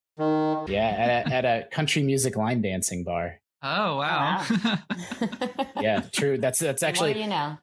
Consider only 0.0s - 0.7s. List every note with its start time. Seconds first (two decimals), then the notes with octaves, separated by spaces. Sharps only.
0.19 D#3